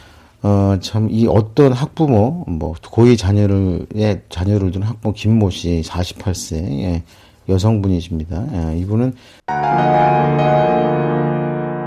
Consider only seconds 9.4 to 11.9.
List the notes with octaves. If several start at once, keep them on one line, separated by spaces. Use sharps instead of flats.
D2 F#5 A#5
F5 G#5
D3 F3 A#3
D#5 F#5
D2 F5 G#5
D3 F3 A#3
D2 D#5 F#5
D3 F3 A#3
D2
D3 F3 A#3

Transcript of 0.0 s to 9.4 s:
어, 참, 이 어떤 학부모, 뭐, 고위 자녀를, 예, 자녀를 둔 학부모 김모 씨, 48세, 예, 여성분이십니다. 예, 이분은